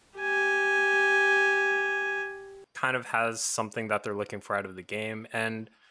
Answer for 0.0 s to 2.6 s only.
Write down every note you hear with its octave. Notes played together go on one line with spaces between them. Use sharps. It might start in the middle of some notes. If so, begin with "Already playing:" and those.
G4 G#5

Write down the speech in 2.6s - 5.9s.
kind of has something that they're looking for out of the game, and